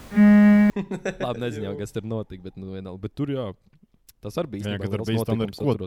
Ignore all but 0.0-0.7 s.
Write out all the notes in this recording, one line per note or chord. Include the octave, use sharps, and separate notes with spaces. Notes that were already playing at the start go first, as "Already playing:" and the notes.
G#3